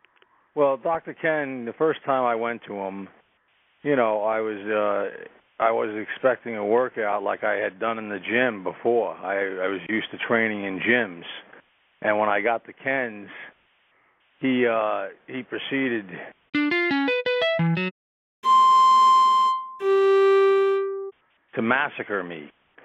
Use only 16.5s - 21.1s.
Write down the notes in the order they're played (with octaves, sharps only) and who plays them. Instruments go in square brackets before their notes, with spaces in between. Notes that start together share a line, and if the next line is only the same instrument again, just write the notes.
[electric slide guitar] D4
F4
C#4
B4
B4
E5
E3
F#3
[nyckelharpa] C6
G4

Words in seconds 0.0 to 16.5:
Well, Dr. Ken, the first time I went to him, you know, I was uh I was expecting a workout like I had done in the gym before. I I was used to training in gyms. And when I got to Ken's, he uh he proceeded